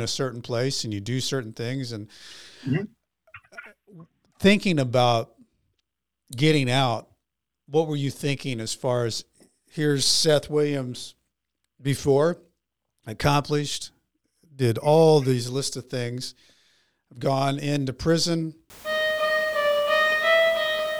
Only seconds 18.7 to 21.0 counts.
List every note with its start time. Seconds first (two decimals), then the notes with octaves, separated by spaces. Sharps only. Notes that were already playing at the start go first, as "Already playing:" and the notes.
18.86 D#5
19.20 D#5
19.54 D5
19.88 D#5
20.23 E5
20.57 D#5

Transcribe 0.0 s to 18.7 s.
a certain place and you do certain things, and mm-hmm. thinking about getting out, what were you thinking as far as here's Seth Williams before accomplished, did all these list of things I've gone into prison.